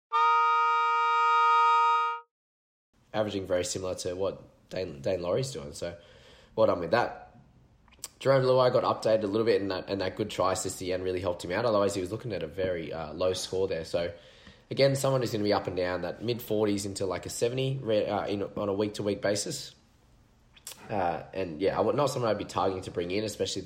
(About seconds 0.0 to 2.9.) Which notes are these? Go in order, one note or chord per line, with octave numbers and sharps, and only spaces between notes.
A#4 D#6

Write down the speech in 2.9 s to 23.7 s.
averaging very similar to what Dane, Daine Laurie's doing. So, well done with that. Jarome Luai got updated a little bit, and that and that good try assist the end really helped him out. Otherwise, he was looking at a very uh, low score there. So, again, someone who's going to be up and down that mid forties into like a seventy uh, in, on a week to week basis. Uh, and yeah, I would not someone I'd be targeting to bring in, especially if